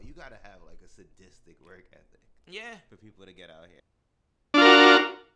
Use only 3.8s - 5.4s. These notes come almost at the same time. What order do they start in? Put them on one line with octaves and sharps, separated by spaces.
D4 F4 A#4 F#4